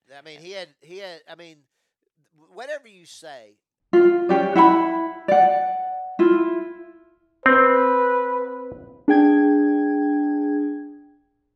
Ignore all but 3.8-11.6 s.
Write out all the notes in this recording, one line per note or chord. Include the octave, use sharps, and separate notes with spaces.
F4
C#4 D4 G4 D5
E4 F#5 G5 B5
D5 F#5
E4 F4
C4 B4
D4 G#4 G5 G#6